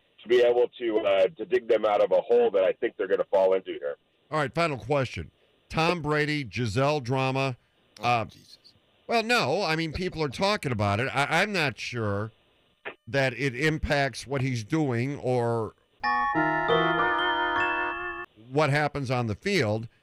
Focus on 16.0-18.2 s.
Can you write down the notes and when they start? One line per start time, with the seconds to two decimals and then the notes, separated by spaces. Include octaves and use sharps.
16.04 B3 G#5 C#6 A6 A#6
16.35 D#3 F4 E5 A#5
16.68 E3 E4 F#4 A#4 E5 D#6 G7
16.98 D#4 B4 A#5 D6
17.19 G7
17.56 C#6 G#6 A6 E7